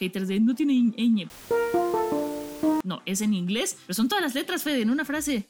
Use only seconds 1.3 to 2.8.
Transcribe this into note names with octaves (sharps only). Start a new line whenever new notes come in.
A#4
F4
A4
D4
D#4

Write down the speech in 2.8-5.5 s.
No, es en inglés, pero son todas las letras, Fede, en una frase.